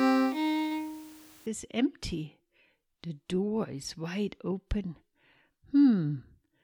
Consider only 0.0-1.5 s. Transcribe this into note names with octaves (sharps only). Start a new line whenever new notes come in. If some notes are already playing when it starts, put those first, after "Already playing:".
Already playing: C4 G4
D#4